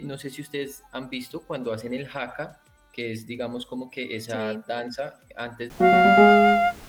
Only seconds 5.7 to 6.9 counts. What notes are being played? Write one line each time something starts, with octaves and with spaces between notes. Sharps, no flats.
F#3 F#4 F5
F#3 F#4
G3 G4
G#3 G#4